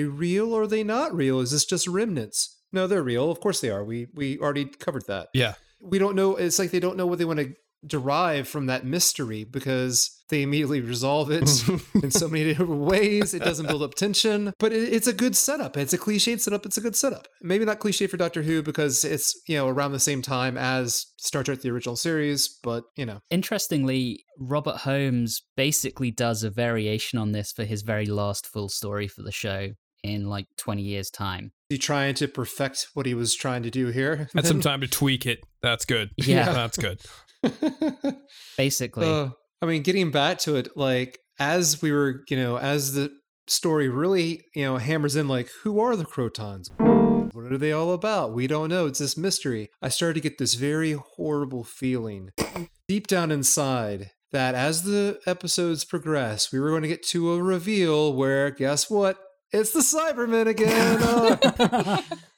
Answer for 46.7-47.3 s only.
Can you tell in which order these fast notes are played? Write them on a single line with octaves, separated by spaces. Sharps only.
A3 D#3 A#3 G3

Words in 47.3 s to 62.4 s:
What are they all about? We don't know. It's this mystery. I started to get this very horrible feeling deep down inside that as the episodes progress, we were going to get to a reveal where, guess what? It's the Cybermen again.